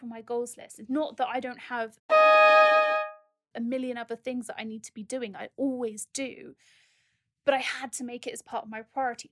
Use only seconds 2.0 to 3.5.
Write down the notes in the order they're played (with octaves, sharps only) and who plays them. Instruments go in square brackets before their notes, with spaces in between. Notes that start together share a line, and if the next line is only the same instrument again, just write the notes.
[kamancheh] D#5 G#5